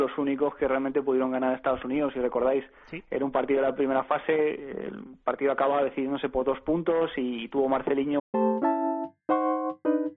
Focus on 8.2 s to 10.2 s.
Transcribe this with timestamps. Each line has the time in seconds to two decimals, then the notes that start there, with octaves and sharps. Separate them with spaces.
8.34 A3 G4 C5 A5
8.62 C#4 E4 E5 A5
9.29 D#4 C5 F#5 C6 C#6
9.85 D4 D#4 B4